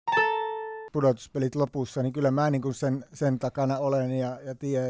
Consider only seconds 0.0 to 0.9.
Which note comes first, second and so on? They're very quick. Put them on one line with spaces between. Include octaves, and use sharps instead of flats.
A#5 A5 A4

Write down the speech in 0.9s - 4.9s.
pudotuspelit lopussa, niin kyllä mä niin kuin sen, sen takana olen ja, ja tiedän,